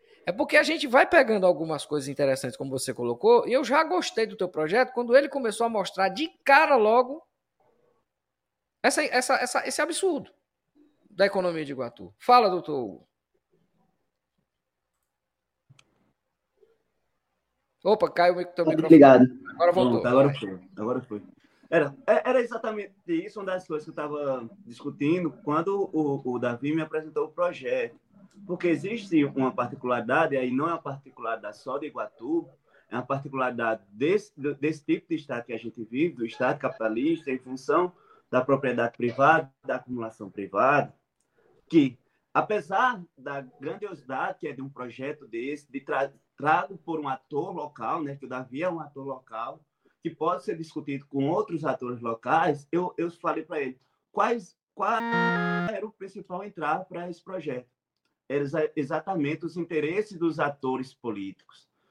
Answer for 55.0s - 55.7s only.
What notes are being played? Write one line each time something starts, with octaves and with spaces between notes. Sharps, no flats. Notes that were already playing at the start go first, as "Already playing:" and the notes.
Already playing: A#3
F3 A#4
G#4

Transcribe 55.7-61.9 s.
era o principal entrave para esse projeto. Era exatamente os interesses dos atores políticos.